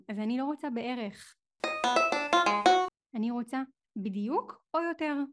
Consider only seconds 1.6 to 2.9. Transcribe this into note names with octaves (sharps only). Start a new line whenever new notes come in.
D#5
B3
E5
D4
F4
G#3
F#4